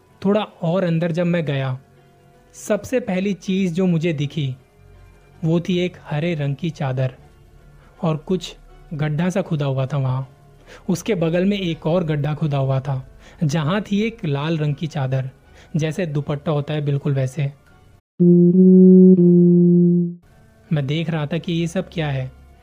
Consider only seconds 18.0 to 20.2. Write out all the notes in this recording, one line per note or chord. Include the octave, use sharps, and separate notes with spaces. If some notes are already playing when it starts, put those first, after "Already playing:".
F3
F#3
F3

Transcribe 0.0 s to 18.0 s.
थोड़ा और अंदर जब मैं गया सबसे पहली चीज़ जो मुझे दिखी, वो थी एक हरे रंग की चादर और कुछ गड्ढा सा खुदा हुआ था वहाँ। उसके बगल में एक और गड्ढा खुदा हुआ था, जहाँ थी एक लाल रंग की चादर, जैसे दुपट्टा होता है बिल्कुल वैसे।